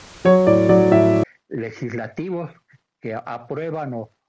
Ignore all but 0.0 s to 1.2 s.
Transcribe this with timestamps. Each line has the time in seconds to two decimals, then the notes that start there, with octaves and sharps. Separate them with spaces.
0.25 F#3 C#5
0.47 A2 D5
0.69 F#3 D5
0.91 A2 E5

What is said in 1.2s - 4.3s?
legislativo que aprueban o,